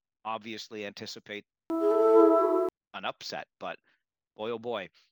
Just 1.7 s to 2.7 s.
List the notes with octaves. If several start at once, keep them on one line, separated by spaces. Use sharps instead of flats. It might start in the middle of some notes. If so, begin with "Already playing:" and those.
Already playing: E4
G#4
A4
G#4
F#4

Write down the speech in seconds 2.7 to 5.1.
an upset. But boy, oh boy,